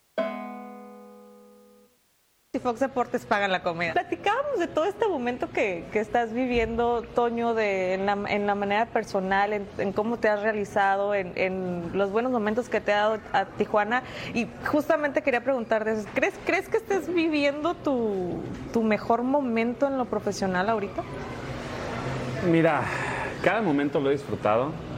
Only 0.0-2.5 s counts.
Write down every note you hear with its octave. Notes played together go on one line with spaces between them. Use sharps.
G#3 B3 E5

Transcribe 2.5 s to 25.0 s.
y Fox Deportes pagan la comida. Platicábamos de todo este momento que, que estás viviendo, Toño, de, en, la, en la manera personal, en, en cómo te has realizado, en, en los buenos momentos que te ha dado a Tijuana. Y justamente quería preguntarte, ¿crees, ¿crees que estés viviendo tu, tu mejor momento en lo profesional ahorita? Mira, cada momento lo he disfrutado.